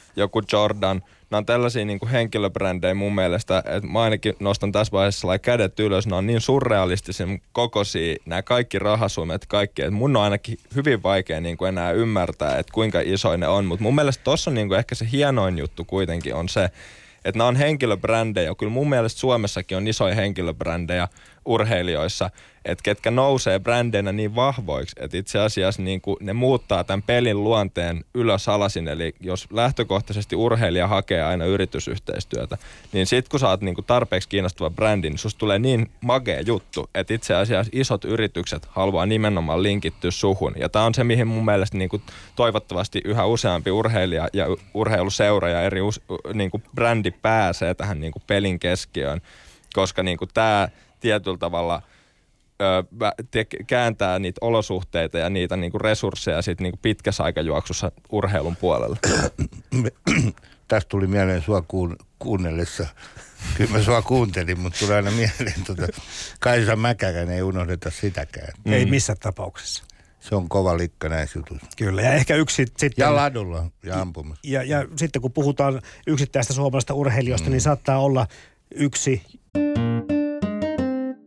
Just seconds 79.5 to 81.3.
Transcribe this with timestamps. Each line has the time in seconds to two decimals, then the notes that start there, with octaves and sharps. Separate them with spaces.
79.55 D4
79.75 A#2
80.09 D4
80.42 G#3
80.62 D#4
80.78 C4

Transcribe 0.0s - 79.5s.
joku Jordan, nämä on tällaisia niin kuin henkilöbrändejä mun mielestä, että mä ainakin nostan tässä vaiheessa kädet ylös, ne on niin surrealistisen kokoisia, nämä kaikki rahasumet, kaikki, että mun on ainakin hyvin vaikea niin kuin enää ymmärtää, että kuinka isoja ne on, mutta mun mielestä tossa on niin kuin ehkä se hienoin juttu kuitenkin on se, että nämä on henkilöbrändejä. Kyllä mun mielestä Suomessakin on isoja henkilöbrändejä urheilijoissa, että ketkä nousee brändeinä niin vahvoiksi, että itse asiassa niin kuin ne muuttaa tämän pelin luonteen ylös alasin. Eli jos lähtökohtaisesti urheilija hakee aina yritysyhteistyötä, niin sitten kun sä oot niin kuin tarpeeksi kiinnostava brändi, niin susta tulee niin magea juttu, että itse asiassa isot yritykset haluaa nimenomaan linkittyä suhun. Ja tämä on se, mihin mun mielestä niin kuin toivottavasti yhä useampi urheilija ja urheiluseura ja eri us, niin kuin brändi pääsee tähän niin kuin pelin keskiöön, koska niin kuin tämä tietyllä tavalla– te, kääntää niitä olosuhteita ja niitä niinku resursseja sit niinku pitkässä aikajuoksussa urheilun puolelle. Tästä tuli mieleen sua kuun, kuunnellessa. Kyllä mä sua kuuntelin, mutta tulee aina mieleen tuota, Kaisa Mäkäräinen, ei unohdeta sitäkään. Mm. Ei missään tapauksessa. Se on kova likka näissä jutuissa. Kyllä, ja ehkä yksi sitten... Ja ladulla ja ampumassa. Ja, ja sitten kun puhutaan yksittäistä suomalaisista urheilijoista, mm. niin saattaa olla yksi